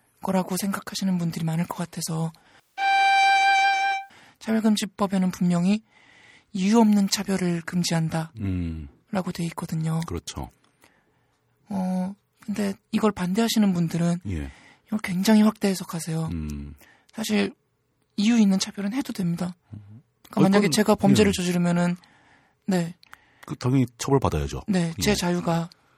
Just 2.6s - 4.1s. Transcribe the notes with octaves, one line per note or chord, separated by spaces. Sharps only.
G5